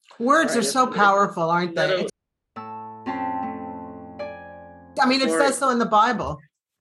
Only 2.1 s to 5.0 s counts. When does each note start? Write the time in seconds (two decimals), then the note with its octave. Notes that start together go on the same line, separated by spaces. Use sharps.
2.56 A2 A5 E6
3.06 F2 C4 C#4 G5 A5 C6
3.43 A3
4.19 D5 G#5